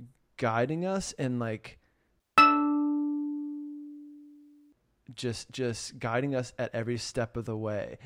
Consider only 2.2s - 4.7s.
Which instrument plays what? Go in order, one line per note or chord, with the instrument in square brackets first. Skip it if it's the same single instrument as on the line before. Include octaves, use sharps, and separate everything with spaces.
[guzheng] D4 [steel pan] E6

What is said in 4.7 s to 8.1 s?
just just guiding us at every step of the way.